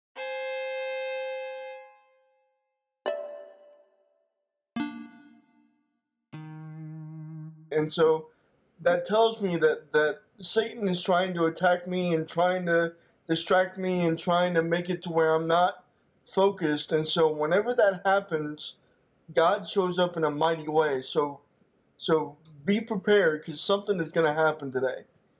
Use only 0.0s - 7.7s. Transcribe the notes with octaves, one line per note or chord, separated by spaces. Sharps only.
C5 G#5
D5 E5
A#3 D4
D#3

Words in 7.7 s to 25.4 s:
And so that tells me that, that Satan is trying to attack me and trying to distract me and trying to make it to where I'm not focused. And so whenever that happens, God shows up in a mighty way. So, so be prepared because something is going to happen today.